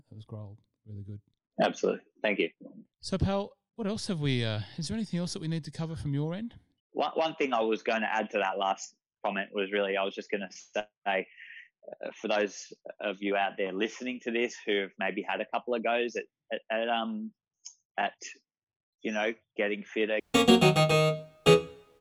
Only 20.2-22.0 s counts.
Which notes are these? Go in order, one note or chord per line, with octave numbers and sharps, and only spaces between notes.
A#3 C#4
F#3 A#3
D#3 F#3
D#3
D#3
C#3 E3